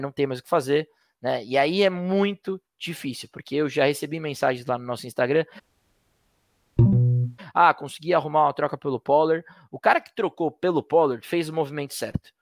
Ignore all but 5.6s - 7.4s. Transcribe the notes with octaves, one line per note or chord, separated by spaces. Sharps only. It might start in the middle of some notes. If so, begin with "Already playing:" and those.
A#2
G3
B2